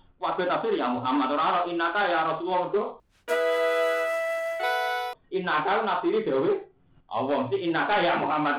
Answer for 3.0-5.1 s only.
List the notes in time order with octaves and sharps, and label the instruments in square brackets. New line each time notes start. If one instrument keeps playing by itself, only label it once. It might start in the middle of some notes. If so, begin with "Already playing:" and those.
[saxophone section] E4 G#4 B4 [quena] E5
[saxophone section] A4 B4 F#5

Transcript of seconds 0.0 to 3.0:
wabe tafsir ya Muhammad. Orang innaka ya Rasulullah itu